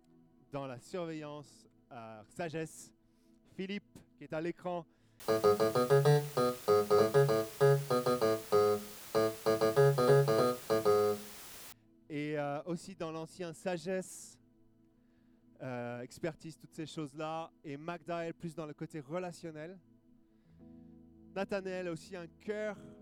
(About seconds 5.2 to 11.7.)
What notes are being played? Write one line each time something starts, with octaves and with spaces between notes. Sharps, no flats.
A2
G#2
A2
B2
C#3
D3
B2
G#2
G#2
A2
C#3
A2
C#3
B2
B2
A2
G#2
A2
A2
A2
C#3
B2
C#3
A2
B2
A2
G#2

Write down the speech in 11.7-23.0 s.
et euh, aussi dans l'ancien sagesse, euh, expertise, toutes ces choses-là. Et Magda, plus dans le côté relationnel. Nathanaël a aussi un cœur